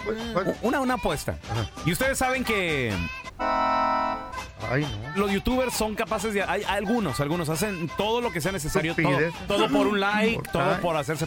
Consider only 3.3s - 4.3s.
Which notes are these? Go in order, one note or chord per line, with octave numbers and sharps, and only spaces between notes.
A3 C4 D#4 F#5 B5 E6